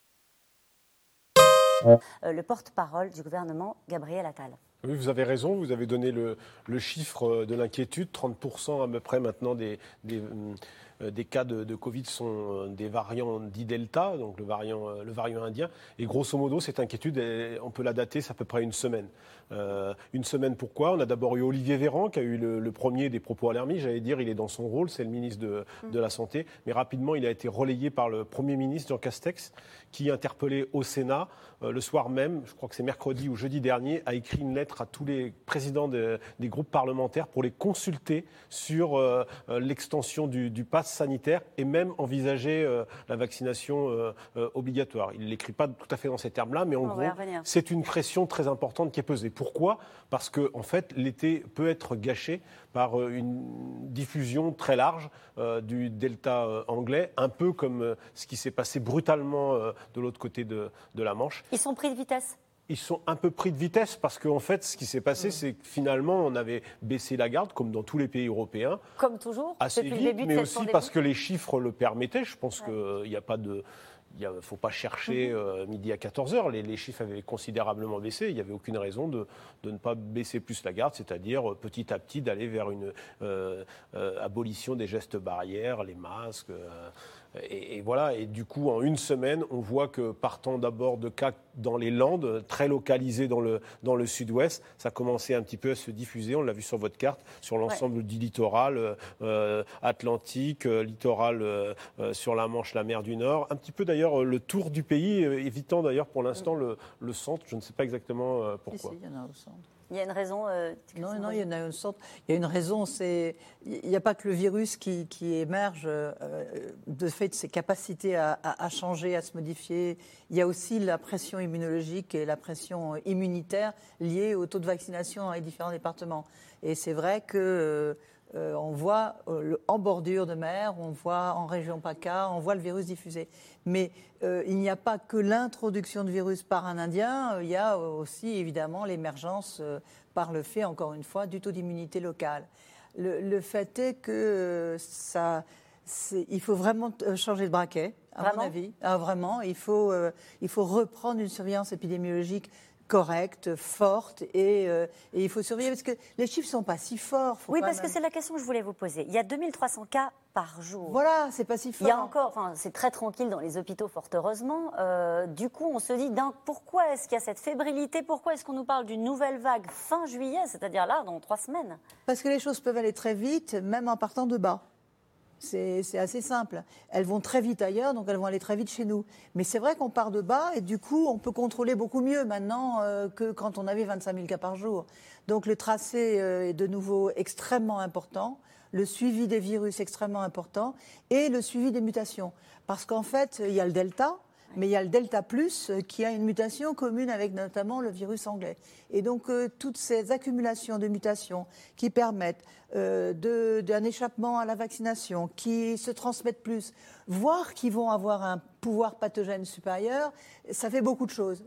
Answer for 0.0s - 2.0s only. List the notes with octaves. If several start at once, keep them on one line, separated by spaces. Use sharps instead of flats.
C5 D#5
A#2